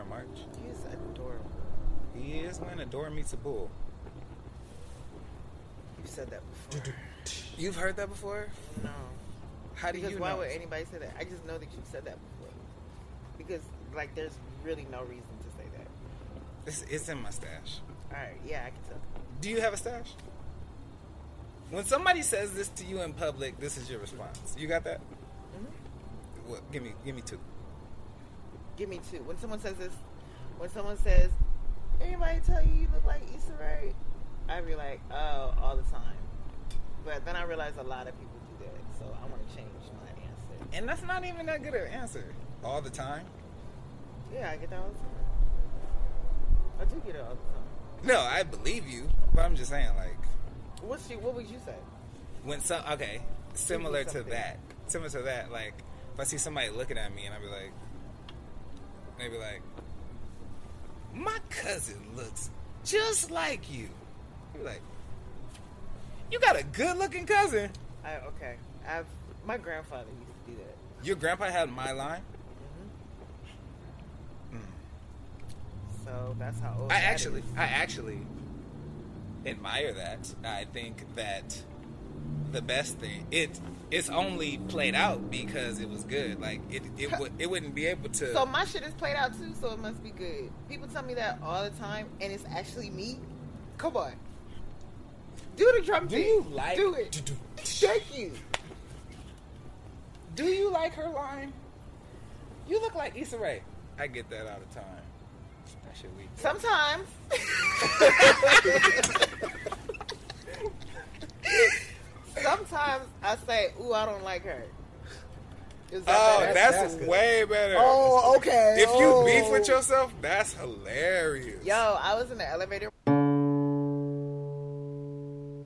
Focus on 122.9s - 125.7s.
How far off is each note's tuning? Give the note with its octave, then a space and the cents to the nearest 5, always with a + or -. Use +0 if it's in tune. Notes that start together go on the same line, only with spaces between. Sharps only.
D3 -45